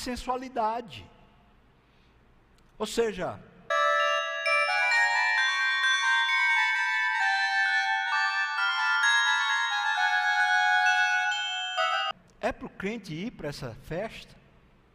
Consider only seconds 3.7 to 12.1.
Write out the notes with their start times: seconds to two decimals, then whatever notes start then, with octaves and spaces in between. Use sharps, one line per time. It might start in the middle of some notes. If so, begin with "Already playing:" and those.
Already playing: D5 E5 G#6
4.00 F7
4.46 D5 E5 D7
4.68 F#5 G#5
4.82 B5
4.91 G#5 A#5 A#6
5.09 A#5
5.14 A5 B5
5.37 C6 G6
5.47 C#6
5.59 C6
5.69 C#6
5.81 C6 G6
5.92 C#6
6.02 A#5 C6
6.29 C6 C#7
6.38 B5
6.48 A#5
6.56 A5 B5
6.74 A5 B5 C#7
7.14 A#5
7.20 G5 A5 A6
7.66 F#6
8.06 A#5
8.11 G5 A5 D6
8.58 B5 F6
8.68 C6
8.78 A5 B5
9.03 A#5 C6 G#6
9.25 A5 B5
9.39 C#6
9.49 A#5 C6 G#6
9.71 G#5
9.85 A5
9.95 F#5 G#5 F#6
10.40 F#6
10.86 E7
11.32 G7
11.77 E5 F#5 D#6
11.92 G5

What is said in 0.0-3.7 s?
sensualidade. Ou seja,